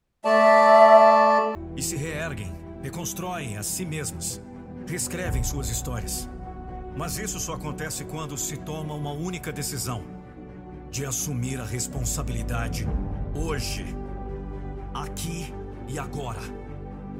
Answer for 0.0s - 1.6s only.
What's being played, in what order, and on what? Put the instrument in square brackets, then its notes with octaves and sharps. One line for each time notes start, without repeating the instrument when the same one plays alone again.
[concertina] A3 D5 A5 [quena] E5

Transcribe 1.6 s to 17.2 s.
e se reerguem, reconstroem a si mesmas, reescrevem suas histórias. Mas isso só acontece quando se toma uma única decisão: de assumir a responsabilidade hoje, aqui e agora.